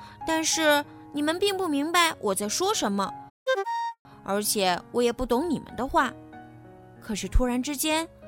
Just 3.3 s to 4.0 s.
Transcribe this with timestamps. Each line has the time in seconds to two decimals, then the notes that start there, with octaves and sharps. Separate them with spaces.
3.47 C5
3.56 G4
3.65 A#5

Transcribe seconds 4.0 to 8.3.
而且我也不懂你们的话。”可是突然之间，